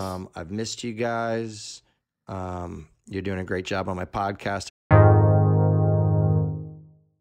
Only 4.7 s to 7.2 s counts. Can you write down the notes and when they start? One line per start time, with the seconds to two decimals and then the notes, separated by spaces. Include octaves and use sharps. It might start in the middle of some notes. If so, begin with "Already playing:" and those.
4.91 F2 G#2 D#3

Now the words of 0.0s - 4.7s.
Um, I've missed you guys. Um, you're doing a great job on my podcast.